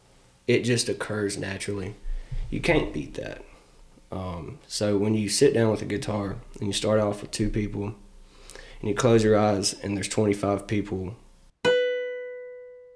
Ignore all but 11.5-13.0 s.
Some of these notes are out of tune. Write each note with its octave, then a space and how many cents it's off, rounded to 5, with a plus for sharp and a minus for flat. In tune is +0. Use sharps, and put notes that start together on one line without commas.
B4 +10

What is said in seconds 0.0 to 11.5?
it just occurs naturally, you can't beat that. Um, so when you sit down with a guitar and you start off with two people and you close your eyes and there's 25 people